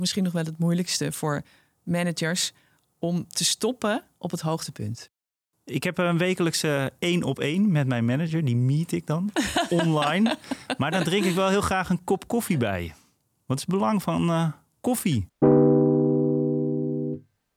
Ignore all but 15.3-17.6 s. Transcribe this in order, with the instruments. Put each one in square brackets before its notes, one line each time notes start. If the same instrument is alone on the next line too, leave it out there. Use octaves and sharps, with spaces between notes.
[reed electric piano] D3 B3 D#4 G4 B4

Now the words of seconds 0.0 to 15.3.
misschien nog wel het moeilijkste voor managers om te stoppen op het hoogtepunt. Ik heb een wekelijkse één op één met mijn manager. Die meet ik dan online. Maar dan drink ik wel heel graag een kop koffie bij. Wat is het belang van eh, koffie?